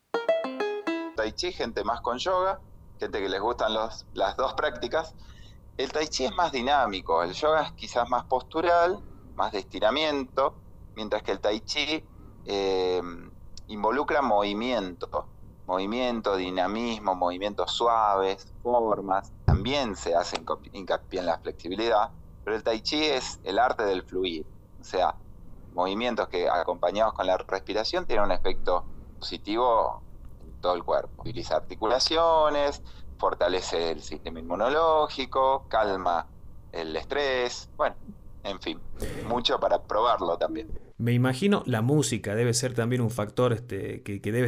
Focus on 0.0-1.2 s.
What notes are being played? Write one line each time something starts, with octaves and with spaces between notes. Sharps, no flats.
A#4
E5
C4
G#4
E4